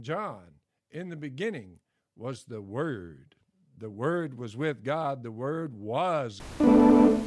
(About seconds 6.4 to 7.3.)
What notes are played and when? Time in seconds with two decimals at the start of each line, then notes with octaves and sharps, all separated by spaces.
6.60 D4
6.64 B3
6.67 A3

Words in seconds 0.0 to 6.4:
John, in the beginning was the Word. The Word was with God. The Word was